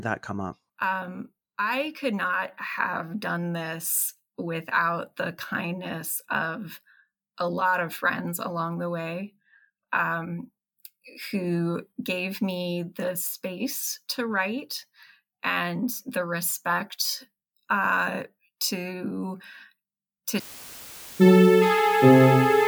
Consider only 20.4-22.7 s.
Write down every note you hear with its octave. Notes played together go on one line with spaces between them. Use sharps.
F#3 A4
G#4
C3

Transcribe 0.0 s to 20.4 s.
that come up? Um, I could not have done this without the kindness of a lot of friends along the way um, who gave me the space to write and the respect uh, to to